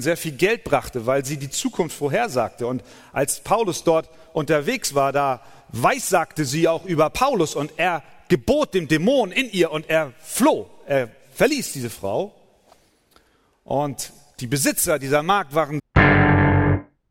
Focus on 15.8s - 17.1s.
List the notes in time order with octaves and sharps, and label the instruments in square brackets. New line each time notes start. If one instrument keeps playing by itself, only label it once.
[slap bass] F#1 G2 D3